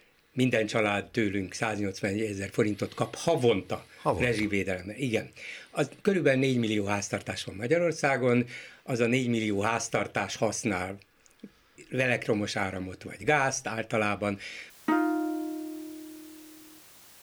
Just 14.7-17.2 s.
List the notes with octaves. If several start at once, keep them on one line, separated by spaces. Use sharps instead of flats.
D#4 F4